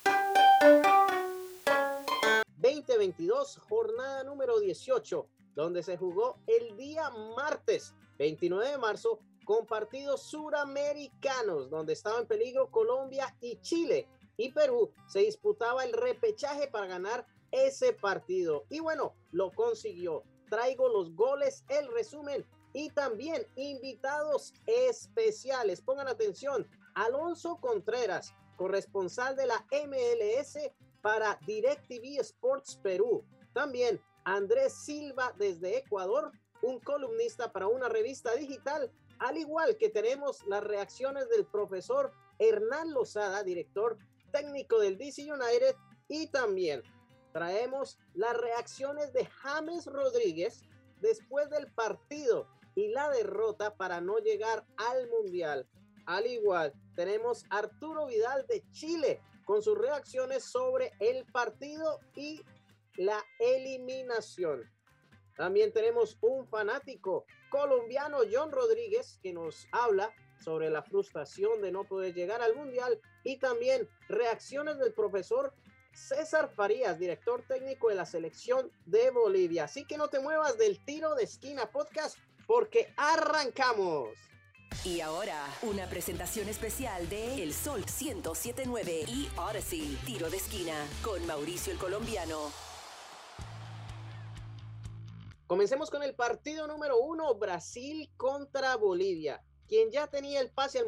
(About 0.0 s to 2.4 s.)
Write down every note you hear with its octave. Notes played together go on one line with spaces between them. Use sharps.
G4
G5
D4
G4
F#4
C#4
C6
A3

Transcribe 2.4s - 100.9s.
2022, jornada número 18, donde se jugó el día martes 29 de marzo con partidos suramericanos, donde estaba en peligro Colombia y Chile. Y Perú se disputaba el repechaje para ganar ese partido. Y bueno, lo consiguió. Traigo los goles, el resumen y también invitados especiales. Pongan atención, Alonso Contreras, corresponsal de la MLS para DirecTV Sports Perú. También Andrés Silva desde Ecuador, un columnista para una revista digital, al igual que tenemos las reacciones del profesor Hernán Lozada, director técnico del DC United, y también traemos las reacciones de James Rodríguez después del partido y la derrota para no llegar al Mundial. Al igual, tenemos Arturo Vidal de Chile con sus reacciones sobre el partido y la eliminación. También tenemos un fanático colombiano, John Rodríguez, que nos habla sobre la frustración de no poder llegar al Mundial y también reacciones del profesor César Farías, director técnico de la selección de Bolivia. Así que no te muevas del tiro de esquina podcast porque arrancamos. Y ahora, una presentación especial de El Sol 1079 y Odyssey, tiro de esquina, con Mauricio el Colombiano. Comencemos con el partido número uno, Brasil contra Bolivia, quien ya tenía el pase al